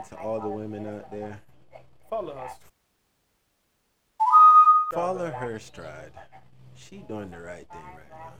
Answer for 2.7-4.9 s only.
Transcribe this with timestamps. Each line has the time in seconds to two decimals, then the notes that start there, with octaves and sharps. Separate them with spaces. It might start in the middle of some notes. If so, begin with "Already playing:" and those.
4.20 A5
4.26 B5
4.32 D#6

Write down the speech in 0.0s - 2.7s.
PSA But to all the women out there. wanna see that you can Follow her stride.